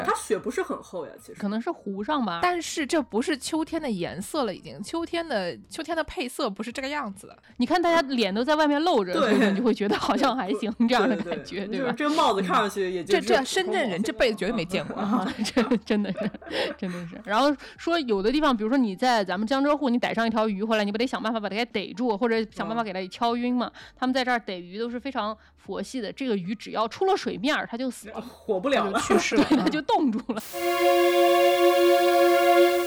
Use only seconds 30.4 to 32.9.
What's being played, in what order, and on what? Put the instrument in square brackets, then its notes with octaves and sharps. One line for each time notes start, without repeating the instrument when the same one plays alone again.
[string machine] F4 C#5 F5